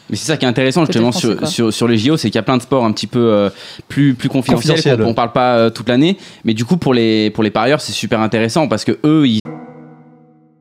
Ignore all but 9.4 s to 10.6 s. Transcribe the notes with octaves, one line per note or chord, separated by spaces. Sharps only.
D#3 A#3 B3